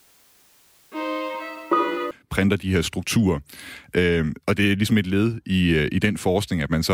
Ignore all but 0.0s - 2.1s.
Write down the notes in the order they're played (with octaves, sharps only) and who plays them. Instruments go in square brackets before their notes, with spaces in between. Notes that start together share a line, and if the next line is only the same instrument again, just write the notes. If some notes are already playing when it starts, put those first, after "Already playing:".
[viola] D#4 C5
E5
[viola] D4 B4 [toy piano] F4 D#6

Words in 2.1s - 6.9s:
printer de her strukturer. Øh, og det er ligesom et led i, øh, i den forskning, at man så